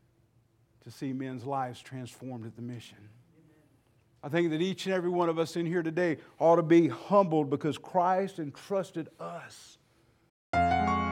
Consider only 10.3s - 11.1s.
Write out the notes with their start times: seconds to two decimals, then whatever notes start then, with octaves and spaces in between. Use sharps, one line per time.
10.53 F2 F5
10.71 F#5
10.79 G#3
10.87 C#6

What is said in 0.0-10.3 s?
to see men's lives transformed at the mission. I think that each and every one of us in here today ought to be humbled because Christ entrusted us